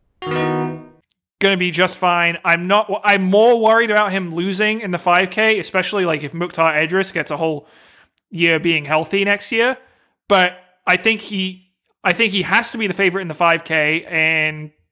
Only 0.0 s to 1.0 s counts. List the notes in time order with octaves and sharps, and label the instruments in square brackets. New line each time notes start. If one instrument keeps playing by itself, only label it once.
[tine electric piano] F#4
D#3
B3
D#4
E4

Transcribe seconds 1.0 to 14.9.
going to be just fine. I'm not. I'm more worried about him losing in the 5K, especially like if Muktar Edris gets a whole year being healthy next year. But I think he, I think he has to be the favorite in the 5K, and